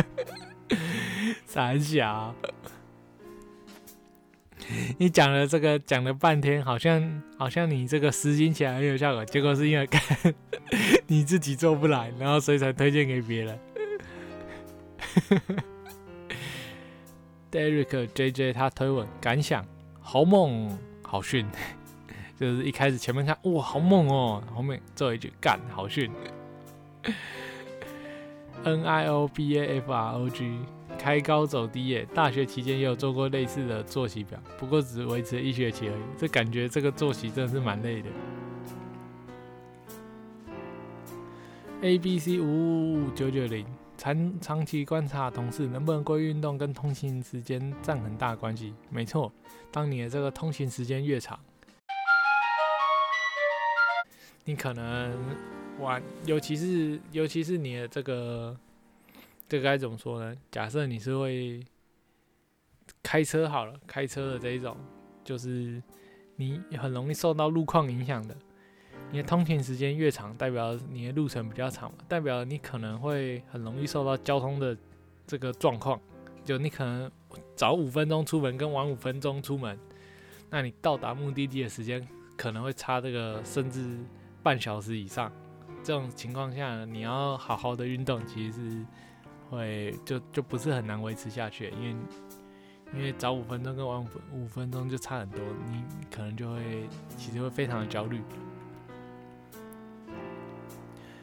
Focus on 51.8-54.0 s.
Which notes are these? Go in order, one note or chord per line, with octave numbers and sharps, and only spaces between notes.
G5
F6
G#5
A#5
D#5
C#6
B6
D5
A#5
F6
F5